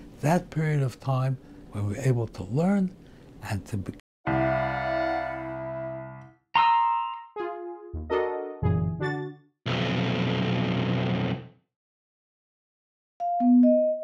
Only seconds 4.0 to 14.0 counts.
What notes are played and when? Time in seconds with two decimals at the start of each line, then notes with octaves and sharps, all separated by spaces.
4.27 C2 E4 D5 F5 F#5
6.56 A#5 C6 D#6 E6
7.36 F4 G#4
7.94 D#2
8.10 D4 F#4 A4 A#4 D#5
8.62 G1 F#2 A#2 E3 G#4
8.99 D3 D4 F#4 A6
9.66 B1 F2
13.20 F5
13.40 B3
13.63 D#5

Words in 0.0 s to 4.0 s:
that period of time when we were able to learn and to,